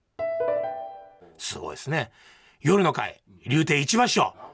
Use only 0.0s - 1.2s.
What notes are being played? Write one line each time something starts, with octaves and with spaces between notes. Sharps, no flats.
E5
B4
D5
E5
G5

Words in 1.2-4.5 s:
すごいですね。夜の会、竜亭一馬師匠。